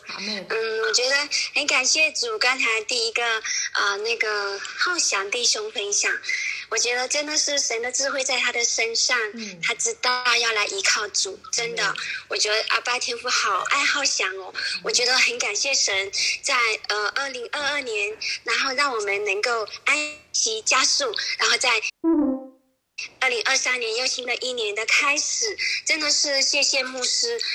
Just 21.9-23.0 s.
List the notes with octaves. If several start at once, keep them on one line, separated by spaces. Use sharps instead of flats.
E4
D4
C4